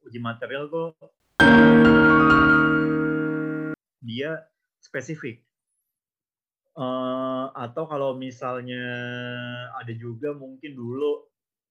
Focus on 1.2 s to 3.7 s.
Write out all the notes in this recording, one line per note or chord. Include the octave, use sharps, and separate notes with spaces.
D#3 A#3 C#4 G6
F6
C#6
D#6
F6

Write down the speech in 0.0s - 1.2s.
Uji material tuh